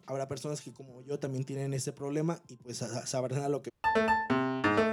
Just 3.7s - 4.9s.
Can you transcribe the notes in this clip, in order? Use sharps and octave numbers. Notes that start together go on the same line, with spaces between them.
A5
A3
A5
C3
G#2
A3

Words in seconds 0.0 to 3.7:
Habrá personas que como yo también tienen ese problema y pues sabrán a lo que